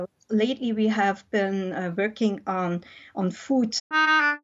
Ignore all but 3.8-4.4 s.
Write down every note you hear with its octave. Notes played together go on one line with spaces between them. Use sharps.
D#4
D#4
D4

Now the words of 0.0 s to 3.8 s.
uh, lately we have been uh, working on on food